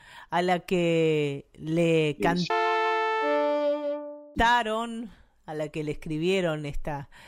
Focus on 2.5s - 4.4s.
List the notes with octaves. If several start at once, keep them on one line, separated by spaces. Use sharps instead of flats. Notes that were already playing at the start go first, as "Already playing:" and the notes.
Already playing: F4 A4
D4